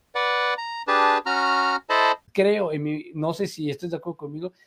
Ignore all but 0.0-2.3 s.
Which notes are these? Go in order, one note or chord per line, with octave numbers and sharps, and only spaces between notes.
B4 D5 F#5
A#5
D4 G4 G#4 B4 A5
C#4 F#4 A#5 F6
E4 A4 C5 D#5 A5 B5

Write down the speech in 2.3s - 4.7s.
creo, en mi, no sé si estés de acuerdo conmigo,